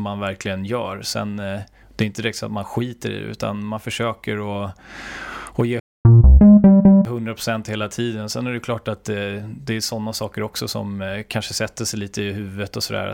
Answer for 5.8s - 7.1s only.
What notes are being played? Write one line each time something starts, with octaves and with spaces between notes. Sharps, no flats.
A#2
C2
G#3
G3
G3